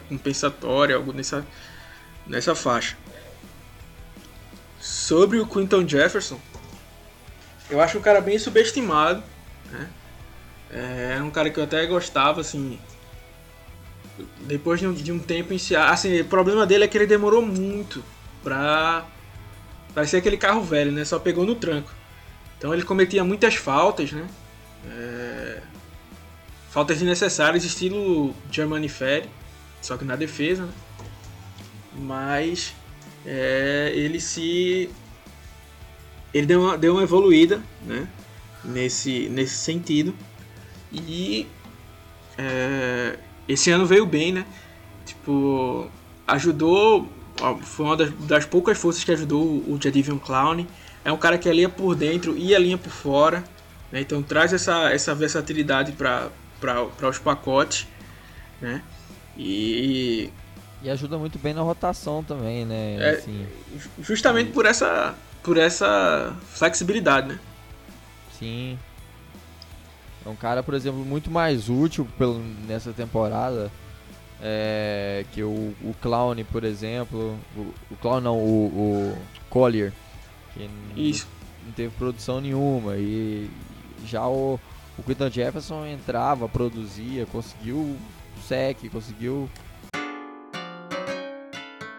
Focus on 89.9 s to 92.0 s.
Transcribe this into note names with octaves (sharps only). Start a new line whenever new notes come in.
B3 D4 F4 F#4 G#4 A4
F3 F#4 D5 F5
F#3 C4 D#4 E4 D5
C#4 D#4 G5 G#5
A4 B4 F5
A3